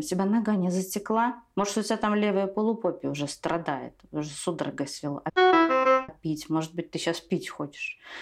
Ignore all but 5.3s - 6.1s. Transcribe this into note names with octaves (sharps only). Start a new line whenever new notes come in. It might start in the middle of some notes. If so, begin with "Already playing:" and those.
F#4
E4
C4
C4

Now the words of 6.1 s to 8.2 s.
пить? Может быть, ты сейчас пить хочешь?